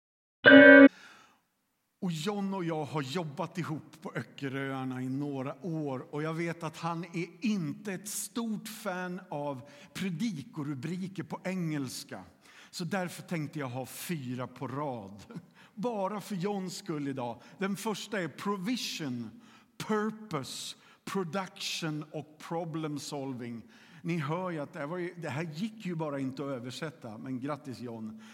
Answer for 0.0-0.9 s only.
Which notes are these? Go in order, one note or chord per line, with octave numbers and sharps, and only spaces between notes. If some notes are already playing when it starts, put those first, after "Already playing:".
C#4 B4 D5 G6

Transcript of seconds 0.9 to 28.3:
Och John och jag har jobbat ihop på Öckeröarna i några år och jag vet att han är inte ett stort fan av predikorubriker på engelska. Så därför tänkte jag ha fyra på rad. Bara för Johns skull idag. Den första är provision, purpose, production och problem solving. Ni hör ju att det här, var, det här gick ju bara inte att översätta, men grattis John.